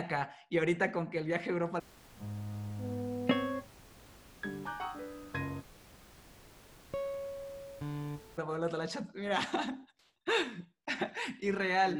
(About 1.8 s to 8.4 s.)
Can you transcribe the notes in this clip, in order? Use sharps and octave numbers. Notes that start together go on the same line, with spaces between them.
G#2
B3
C4 C#5
D3 G3 G#6
G#5 A#5 D6 F#6 G6
F#5 G5 A#5 C#6 D#6 E6
D4 B4
F#1 C#2 C6 G#6 A#6 D#7
C#5
D3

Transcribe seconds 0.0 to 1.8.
acá y ahorita con que el viaje a Europa